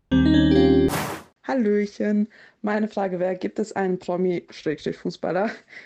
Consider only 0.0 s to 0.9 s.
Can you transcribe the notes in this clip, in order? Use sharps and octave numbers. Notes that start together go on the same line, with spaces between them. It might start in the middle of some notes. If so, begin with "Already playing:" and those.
D#2 D#3 G3 C4
D#4
C#4
G4
C#4 F4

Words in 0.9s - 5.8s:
Hallöchen. Meine Frage wäre, gibt es einen Promi-Fußballer,